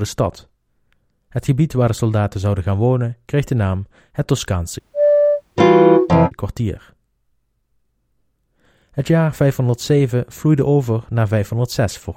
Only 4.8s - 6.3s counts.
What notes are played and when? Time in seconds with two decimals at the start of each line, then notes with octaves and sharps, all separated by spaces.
4.96 D5
5.58 E3 G3 F4 F#4
6.10 F2 C3 E3